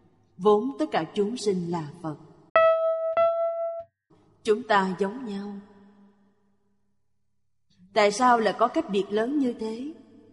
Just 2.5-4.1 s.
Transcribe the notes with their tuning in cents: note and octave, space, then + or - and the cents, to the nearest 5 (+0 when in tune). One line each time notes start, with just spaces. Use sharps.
E5 -20
E5 +25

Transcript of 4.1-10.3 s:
Chúng ta giống nhau. Tại sao lại có cách biệt lớn như thế?